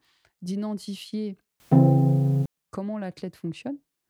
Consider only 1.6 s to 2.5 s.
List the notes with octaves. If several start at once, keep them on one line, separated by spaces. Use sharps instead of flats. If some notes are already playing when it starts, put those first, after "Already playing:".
C#3 E3 C4